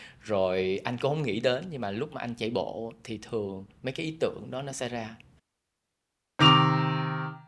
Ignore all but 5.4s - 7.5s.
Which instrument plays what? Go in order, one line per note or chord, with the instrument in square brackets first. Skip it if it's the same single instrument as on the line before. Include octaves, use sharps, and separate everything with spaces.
[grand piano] C3 D#3 D6 F7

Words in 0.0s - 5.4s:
Rồi anh cũng không nghĩ đến nhưng mà lúc mà anh chạy bộ thì thường mấy cái ý tưởng đó nó sẽ ra